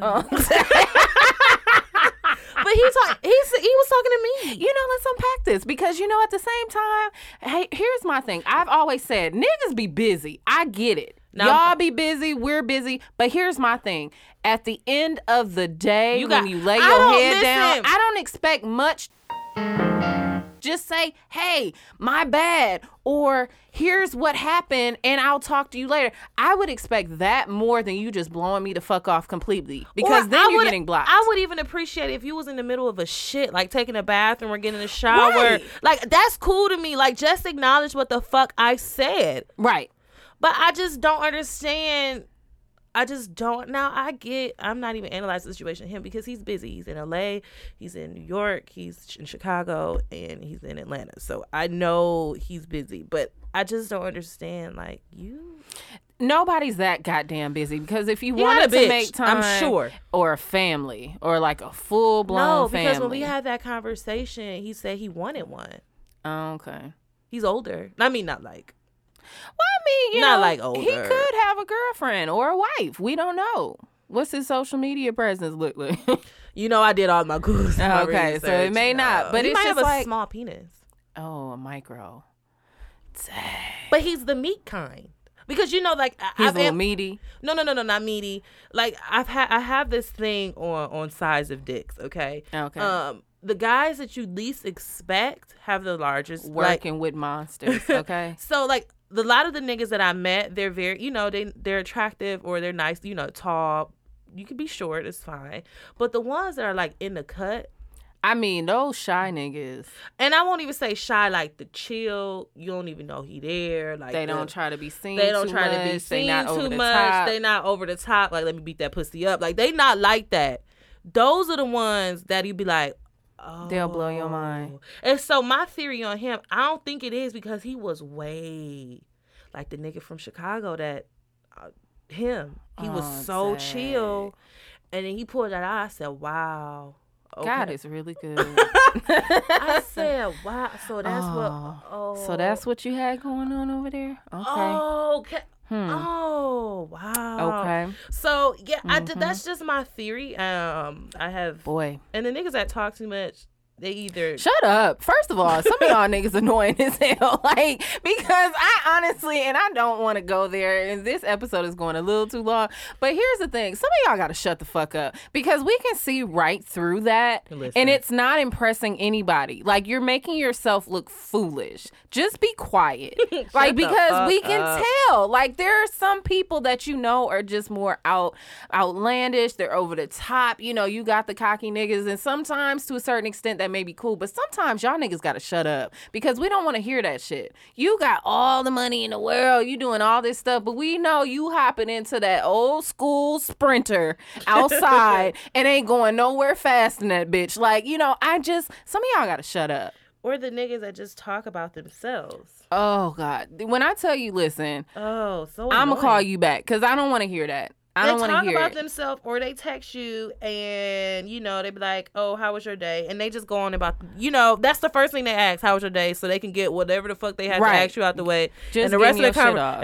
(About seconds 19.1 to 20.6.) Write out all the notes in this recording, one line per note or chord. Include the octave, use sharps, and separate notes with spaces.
A#5
G#3 A4
D#2 F3
F#2 C#4 F5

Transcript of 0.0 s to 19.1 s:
Oh. but he talk. He he was talking to me. You know, let's unpack this because you know, at the same time, hey, here's my thing. I've always said niggas be busy. I get it. Now- Y'all be busy, we're busy. But here's my thing. At the end of the day, You when got- you lay I your head down. I don't expect much.